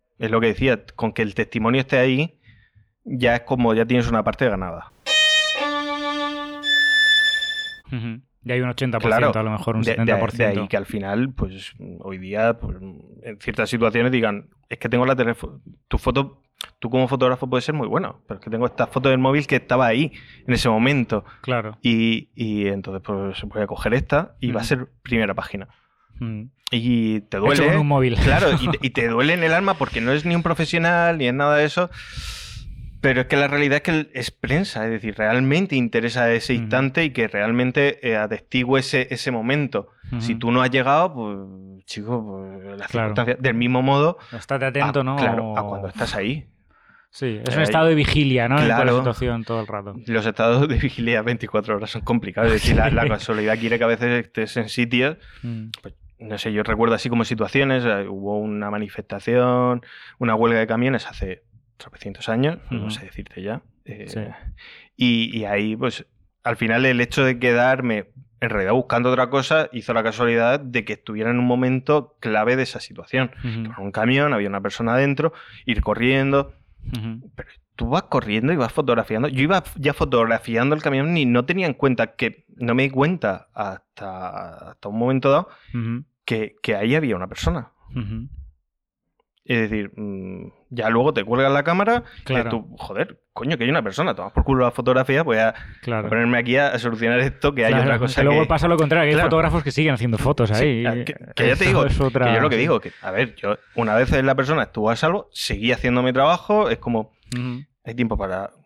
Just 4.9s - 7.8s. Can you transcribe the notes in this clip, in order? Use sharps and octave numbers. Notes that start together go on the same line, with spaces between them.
D#5
D4
A6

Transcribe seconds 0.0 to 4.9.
es lo que decía, con que el testimonio esté ahí, ya es como ya tienes una parte ganada.